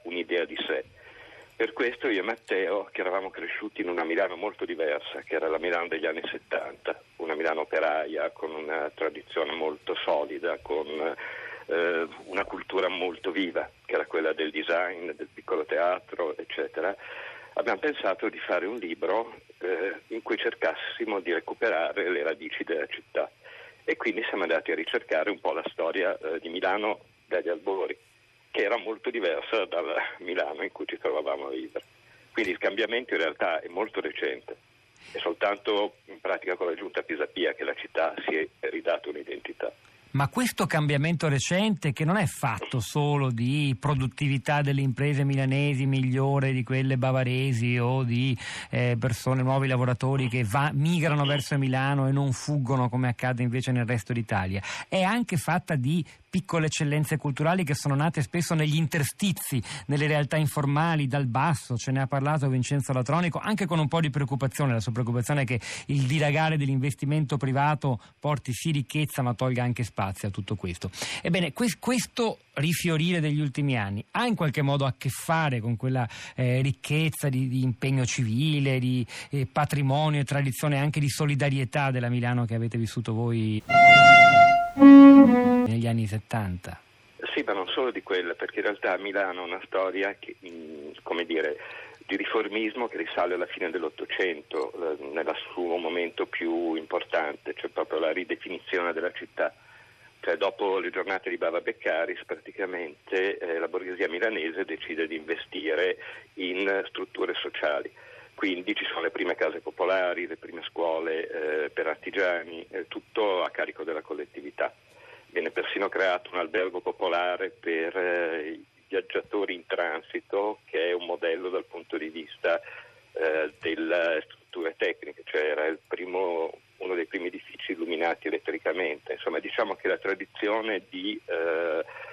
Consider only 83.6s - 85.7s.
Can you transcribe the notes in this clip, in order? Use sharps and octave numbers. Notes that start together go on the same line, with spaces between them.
F5
C#4
B3